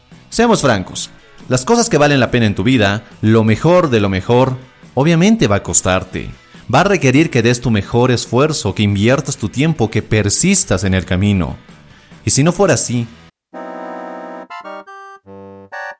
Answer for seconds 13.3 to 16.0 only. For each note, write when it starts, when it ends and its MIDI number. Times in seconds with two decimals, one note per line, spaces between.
13.54 14.43 54
13.54 14.43 59
13.54 14.43 60
13.54 14.43 63
13.54 14.43 64
14.50 14.60 77
14.50 14.60 81
14.50 14.60 83
14.50 14.60 84
14.50 14.60 88
14.50 14.60 89
14.64 14.80 55
14.64 14.80 63
14.64 14.80 67
14.64 14.80 85
14.64 14.80 89
14.87 15.16 67
14.87 15.16 91
15.26 15.65 43
15.72 15.91 73
15.72 15.91 74
15.72 15.91 78
15.72 15.91 79
15.72 15.91 81
15.72 15.91 82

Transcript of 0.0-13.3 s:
Seamos francos, las cosas que valen la pena en tu vida, lo mejor de lo mejor, obviamente va a costarte. Va a requerir que des tu mejor esfuerzo, que inviertas tu tiempo, que persistas en el camino. Y si no fuera así,